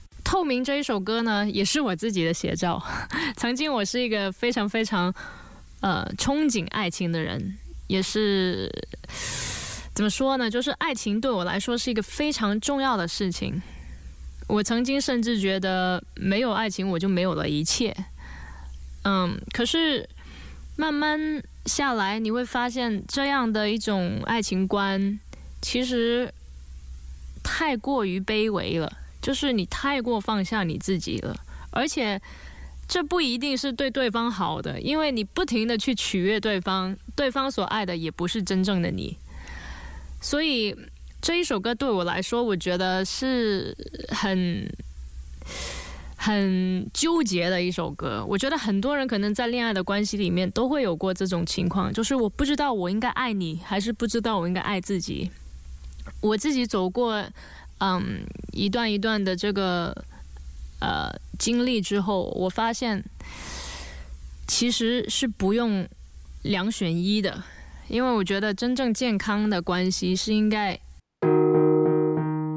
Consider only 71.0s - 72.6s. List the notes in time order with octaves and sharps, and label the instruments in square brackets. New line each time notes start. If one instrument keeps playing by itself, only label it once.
[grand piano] D#3 [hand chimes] F#4 A#4
[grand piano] D#3
D#3
D#3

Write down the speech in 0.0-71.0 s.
透明这一首歌呢，也是我自己的写照。曾经我是一个非常非常。呃，憧憬爱情的人也是怎么说呢？就是爱情对我来说是一个非常重要的事情。我曾经甚至觉得没有爱情我就没有了一切。嗯，可是慢慢下来你会发现，这样的一种爱情观其实太过于卑微了，就是你太过放下你自己了，而且。这不一定是对对方好的，因为你不停的去取悦对方，对方所爱的也不是真正的你。所以这一首歌对我来说，我觉得是很很纠结的一首歌。我觉得很多人可能在恋爱的关系里面都会有过这种情况，就是我不知道我应该爱你，还是不知道我应该爱自己。我自己走过嗯一段一段的这个。呃，经历之后，我发现其实是不用两选一的，因为我觉得真正健康的关系是应该